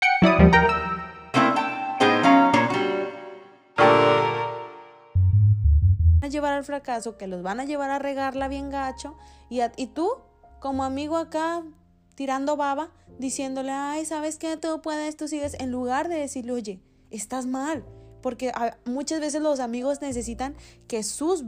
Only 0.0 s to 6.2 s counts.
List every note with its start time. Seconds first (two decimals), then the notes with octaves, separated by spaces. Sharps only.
0.02 F#5 G5 C#7
0.22 F#3 E4 D5 D#6
0.39 D#2 F3 G3
0.53 A#4 G5 A#5
0.69 E6
1.34 A3 A#3 C4 D4 E4
1.56 G5 A5
2.00 A2 B3 D#4 G#4 C5 G5
2.23 F#3 C#4 F5 A#5
2.53 A#2 A#3 D4 C#5
2.70 G3 F#4
3.78 G2 A#2 D3 A3 A#4 G5 C#6 F6
5.15 F#2
5.33 G#2
5.64 D2
5.82 F#2
5.99 E2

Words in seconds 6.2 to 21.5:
a llevar al fracaso, que los van a llevar a regarla bien gacho, y, y tú, como amigo acá, tirando baba, diciéndole, ay, ¿sabes qué? Tú puedes, tú sigues, en lugar de decirle, oye, estás mal, porque muchas veces los amigos necesitan que sus